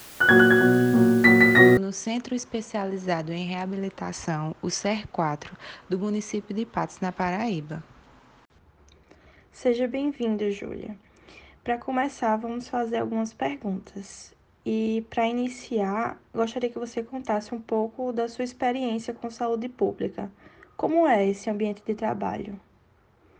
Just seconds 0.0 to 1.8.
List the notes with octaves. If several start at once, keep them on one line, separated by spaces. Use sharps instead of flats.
F#6
A#2 F#3 G#6
F#6
G#6
B2 F#3
A#2 F#3
A#2 F#3 B6
B6
B2 F#3 A#6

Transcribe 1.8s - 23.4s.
no Centro Especializado em Reabilitação, o CER4, do município de Patos, na Paraíba. Seja bem-vinda, Júlia. Para começar, vamos fazer algumas perguntas. E para iniciar, gostaria que você contasse um pouco da sua experiência com saúde pública. Como é esse ambiente de trabalho?